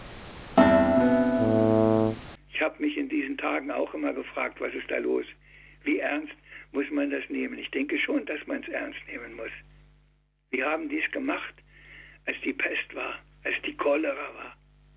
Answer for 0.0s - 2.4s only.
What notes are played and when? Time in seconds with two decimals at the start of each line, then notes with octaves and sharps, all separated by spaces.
0.58 E2 G2 C4 D4 E5
0.96 B2 B3
1.40 A2